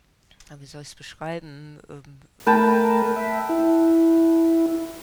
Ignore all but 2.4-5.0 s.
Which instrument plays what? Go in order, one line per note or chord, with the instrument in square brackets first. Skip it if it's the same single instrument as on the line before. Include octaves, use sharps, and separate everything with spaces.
[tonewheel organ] A3 A#4 [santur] B4 G5 A5
[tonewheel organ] E5
E4